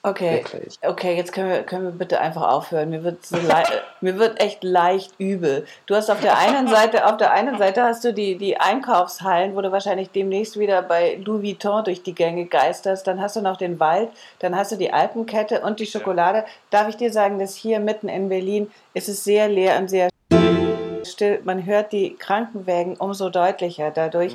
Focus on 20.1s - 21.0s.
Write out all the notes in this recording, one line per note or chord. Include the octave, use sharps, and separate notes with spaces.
F3 A3 E4 G4